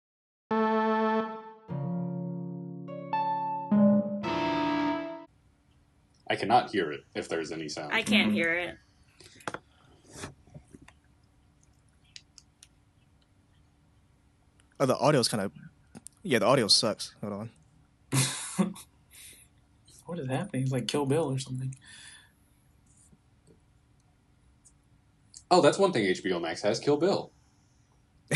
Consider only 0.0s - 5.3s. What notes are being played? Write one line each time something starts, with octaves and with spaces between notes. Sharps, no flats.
A3
C#3 F3 A#3
C#5
A5
A#2 D3 G#3 C4
E2 A#2 F3 D4 E4 E5 A#5